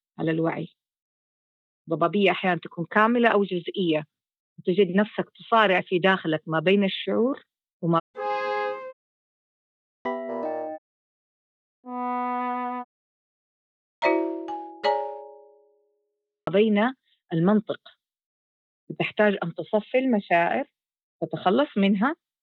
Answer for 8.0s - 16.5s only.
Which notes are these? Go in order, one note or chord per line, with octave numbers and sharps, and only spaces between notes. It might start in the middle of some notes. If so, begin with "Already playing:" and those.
G#4 C5
B3 G4 E5 B5
A#2
D#4 D#5 G5
B3
E4 F#4 C5 D5 E5 A#5
G#5
G#4 C#5 D5 G#5 A#5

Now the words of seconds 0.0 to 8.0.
على الوعي. ضبابية أحيانا تكون كاملة أو جزئية. وتجد نفسك تصارع في داخلك ما بين الشعور وما